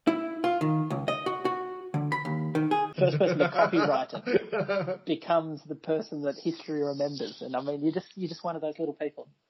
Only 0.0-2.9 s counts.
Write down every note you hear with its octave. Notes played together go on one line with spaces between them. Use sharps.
E4
F4
D#3
C#2
D#5
F#4
F#4
D3
B5
D#2
D#3
G#4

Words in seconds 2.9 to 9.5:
first person to copyright it becomes the person that history remembers. And I mean, you're just, you're just one of those little people.